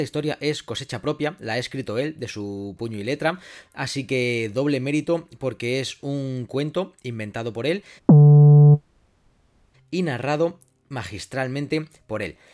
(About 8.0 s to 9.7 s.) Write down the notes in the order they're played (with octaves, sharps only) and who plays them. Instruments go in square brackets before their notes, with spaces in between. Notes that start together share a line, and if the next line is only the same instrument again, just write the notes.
[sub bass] D3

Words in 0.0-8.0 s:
historia es cosecha propia, la ha escrito él de su puño y letra, así que doble mérito porque es un cuento inventado por él